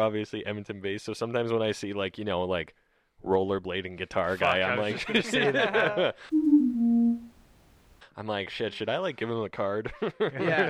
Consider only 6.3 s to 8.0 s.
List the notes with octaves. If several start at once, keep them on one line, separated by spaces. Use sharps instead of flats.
D#4
D4
B3
A#3